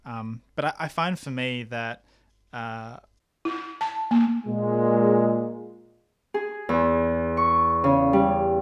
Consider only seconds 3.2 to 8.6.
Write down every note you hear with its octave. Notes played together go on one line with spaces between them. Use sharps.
E4
A5
A#3
A#2 G#3
G#4
E2
C#6
C#3
G3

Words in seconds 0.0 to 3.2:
Um, but I, I find for me that uh,